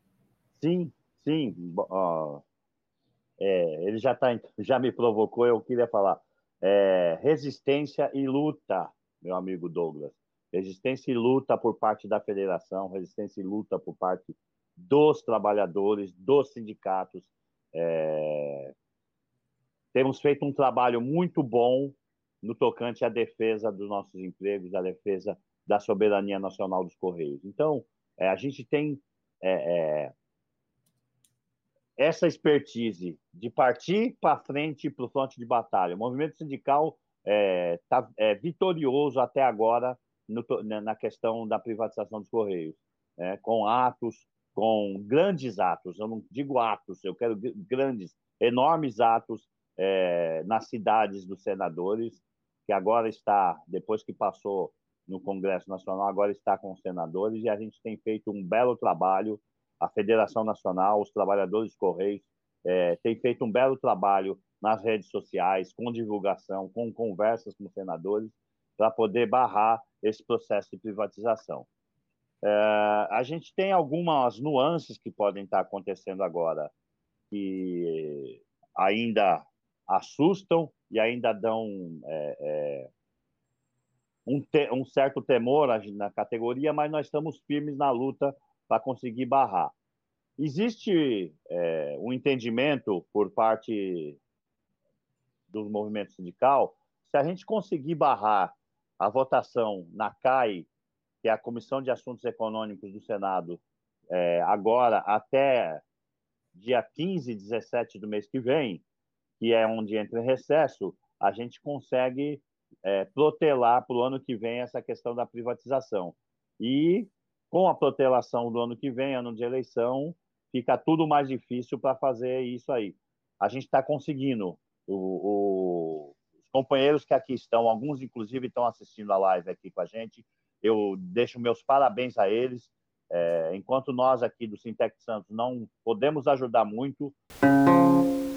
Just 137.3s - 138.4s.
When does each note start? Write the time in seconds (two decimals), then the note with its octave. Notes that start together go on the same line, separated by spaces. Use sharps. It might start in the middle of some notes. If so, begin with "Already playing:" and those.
137.43 C#3
137.67 F3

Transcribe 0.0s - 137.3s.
Sim, sim. Uh, é, ele já, tá, já me provocou, eu queria falar. É, resistência e luta, meu amigo Douglas. Resistência e luta por parte da federação, resistência e luta por parte dos trabalhadores, dos sindicatos. É, temos feito um trabalho muito bom no tocante à defesa dos nossos empregos, à defesa da soberania nacional dos Correios. Então, é, a gente tem é, é, essa expertise de partir para frente para o fronte de batalha. O movimento sindical está é, é, vitorioso até agora no, na questão da privatização dos Correios, né, com atos, com grandes atos, eu não digo atos, eu quero grandes, enormes atos é, nas cidades dos senadores, que agora está, depois que passou no Congresso Nacional, agora está com os senadores, e a gente tem feito um belo trabalho, a Federação Nacional, os trabalhadores Correios, é, tem feito um belo trabalho nas redes sociais, com divulgação, com conversas com senadores, para poder barrar esse processo de privatização. É, a gente tem algumas nuances que podem estar acontecendo agora, que ainda assustam e ainda dão é, é, um, te, um, certo temor na categoria, mas nós estamos firmes na luta para conseguir barrar. Existe é, um entendimento por parte do movimento sindical, se a gente conseguir barrar a votação na CAI, que é a Comissão de Assuntos Econômicos do Senado, é, agora até dia 15, 17 do mês que vem, que é onde entra em recesso, a gente consegue é, protelar para o ano que vem essa questão da privatização. E com a protelação do ano que vem, ano de eleição, fica tudo mais difícil para fazer isso aí. A gente está conseguindo. O, o, os companheiros que aqui estão, alguns inclusive estão assistindo a live aqui com a gente, eu deixo meus parabéns a eles. É, enquanto nós aqui do Sintec Santos não podemos ajudar muito,